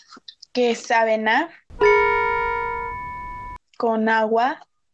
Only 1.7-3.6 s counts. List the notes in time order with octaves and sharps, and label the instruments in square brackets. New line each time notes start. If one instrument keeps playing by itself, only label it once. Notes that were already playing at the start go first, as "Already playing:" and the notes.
[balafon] G#4 [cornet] A#4 [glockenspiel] B5 A6 C#7